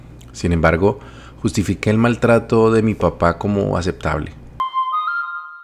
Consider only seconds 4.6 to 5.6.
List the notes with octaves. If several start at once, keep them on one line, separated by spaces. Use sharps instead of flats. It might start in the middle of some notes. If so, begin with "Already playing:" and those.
Already playing: C6
D#6
F6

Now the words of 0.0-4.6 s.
Sin embargo, justifiqué el maltrato de mi papá como aceptable